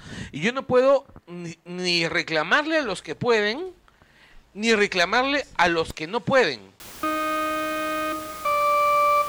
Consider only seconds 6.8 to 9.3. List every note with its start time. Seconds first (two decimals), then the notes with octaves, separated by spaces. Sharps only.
7.03 D#4
8.45 D5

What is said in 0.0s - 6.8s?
y yo no puedo ni, ni reclamarle a los que pueden, ni reclamarle a los que no pueden.